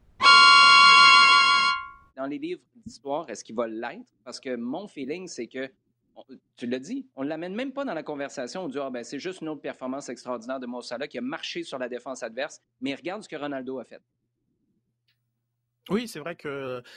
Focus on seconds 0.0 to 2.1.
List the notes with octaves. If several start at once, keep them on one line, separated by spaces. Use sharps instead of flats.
C6 C#6 F6 G#6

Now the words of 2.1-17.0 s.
dans les livres d'histoire, est-ce qu'il va l'être? Parce que mon feeling, c'est que, tu l'as dit, on ne l'amène même pas dans la conversation. On dit, ah, ben, c'est juste une autre performance extraordinaire de Mo Salah qui a marché sur la défense adverse. Mais regarde ce que Ronaldo a fait. Oui, c'est vrai que